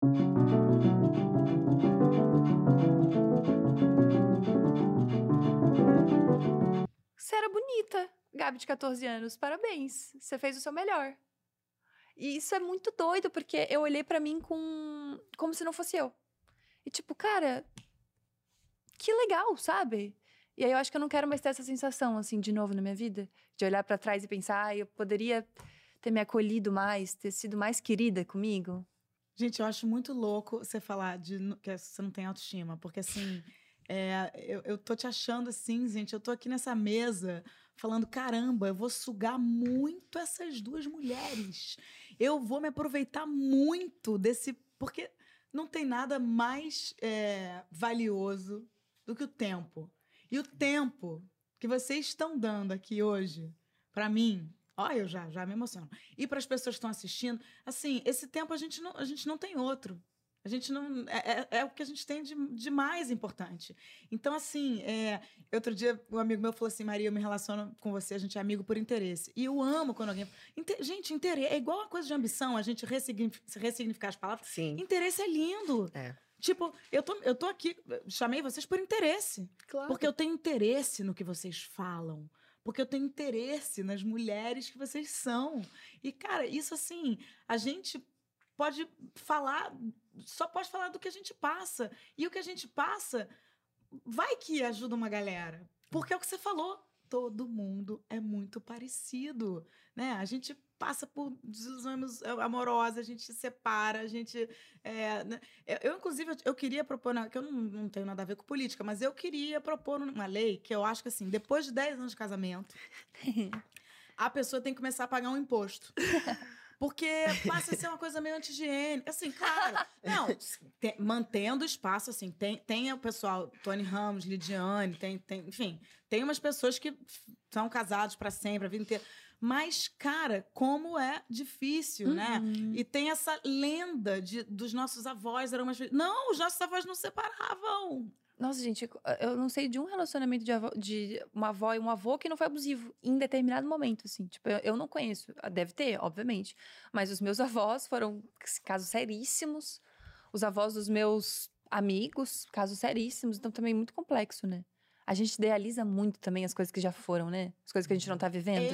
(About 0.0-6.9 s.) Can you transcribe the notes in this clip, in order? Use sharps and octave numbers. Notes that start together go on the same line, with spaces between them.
C#3 C#4
F#3
B2 D4
A3
B2 E4
F#3
D3 E4
G3
C#3 E4
E3
C#3 D4
G3 C#4
D3 B3
A3
D3
F#3
C#3 B3
E3
E3
A3
E3 B3
A3 C#4
C#3
F#3 C#4
B2 C#4
G3
F#3
A3
C#4
D3 D4
G3
B2
A3
D3
A3
C#3 E4
C#4
G3 B3
C#4
E3 D4
G3 D4
D3 B3
A3 F#4
F#3 F#4